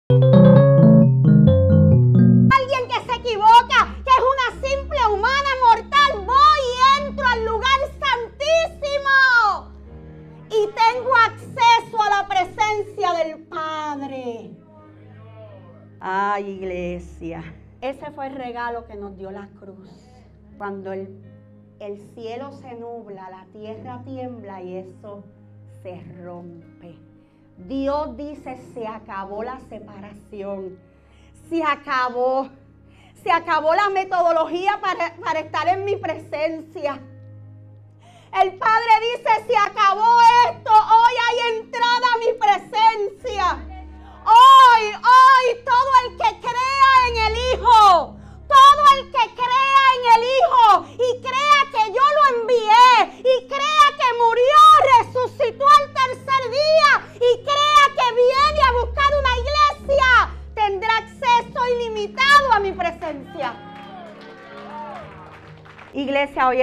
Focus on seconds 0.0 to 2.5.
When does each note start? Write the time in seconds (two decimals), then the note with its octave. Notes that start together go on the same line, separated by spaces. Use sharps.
0.10 C3 B4
0.22 C5
0.33 E3 G3 C#5
0.45 C5
0.55 C#3 C#5
0.78 E3 A3
1.02 C3
1.25 D#3 G#3
1.47 F#2 C5
1.70 D#3 G#3
1.92 B2
2.15 F#3 A#3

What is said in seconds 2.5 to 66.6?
alguien que se equivoca, que es una simple humana mortal, voy y entro al lugar santísimo y tengo acceso a la presencia del Padre. Ay, iglesia. Ese fue el regalo que nos dio la cruz. Cuando el el cielo se nubla, la tierra tiembla y eso se rompe. Dios dice, se acabó la separación, se acabó, se acabó la metodología para, para estar en mi presencia. El Padre dice, se acabó esto, hoy hay entrada hoy